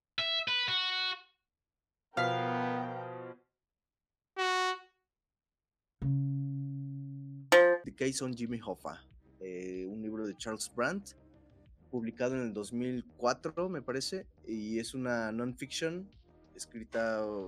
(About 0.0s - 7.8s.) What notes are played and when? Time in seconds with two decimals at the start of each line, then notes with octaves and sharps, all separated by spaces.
0.19 E5
0.48 B4
0.68 F#4
2.17 B2 F3 B3 A#4 F5 G5 B6
4.38 F#4
6.02 C#3
7.52 F3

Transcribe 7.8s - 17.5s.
the Case on Jimmy Hoffa, eh, un libro de Charles Brandt, publicado en el 2004, me parece, y es una non-fiction escrita